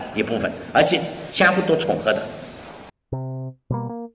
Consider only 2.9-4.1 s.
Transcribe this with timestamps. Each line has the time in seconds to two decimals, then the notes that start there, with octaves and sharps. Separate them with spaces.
3.12 C3
3.70 B2 G3 A#3
3.89 A#3